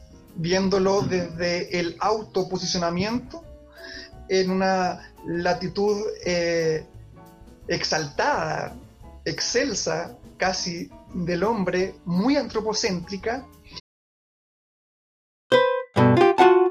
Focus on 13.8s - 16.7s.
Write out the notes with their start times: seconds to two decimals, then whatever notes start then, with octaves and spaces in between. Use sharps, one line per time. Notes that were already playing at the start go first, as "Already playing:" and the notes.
15.52 B4 C5
15.96 G2 B2 A4
16.17 F4 G4
16.38 F4 F#4 F#5 A5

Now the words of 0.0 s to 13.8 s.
viéndolo desde el autoposicionamiento en una latitud eh, exaltada, excelsa casi del hombre, muy antropocéntrica